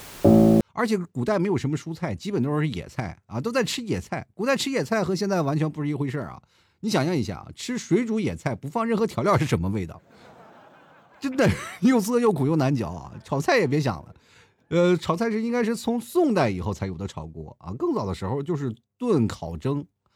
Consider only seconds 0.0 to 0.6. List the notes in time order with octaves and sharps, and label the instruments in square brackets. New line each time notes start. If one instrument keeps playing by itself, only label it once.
[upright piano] A1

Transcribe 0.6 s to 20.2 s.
而且古代没有什么蔬菜，基本都是野菜啊，都在吃野菜。古代吃野菜和现在完全不是一回事啊！你想象一下，吃水煮野菜不放任何调料是什么味道？真的又涩又苦又难嚼啊！炒菜也别想了，呃，炒菜是应该是从宋代以后才有的炒锅啊，更早的时候就是炖、烤、蒸，